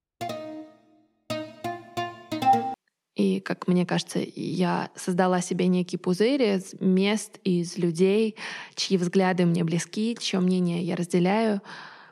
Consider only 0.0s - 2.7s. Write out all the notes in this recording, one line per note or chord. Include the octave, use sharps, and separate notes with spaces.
F4
D#4
D#4
F4
F4
D#4
C4
A#3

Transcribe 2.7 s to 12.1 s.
и, как мне кажется, я создала себе некий пузырь из мест, из людей, чьи взгляды мне близки, чье мнение я разделяю.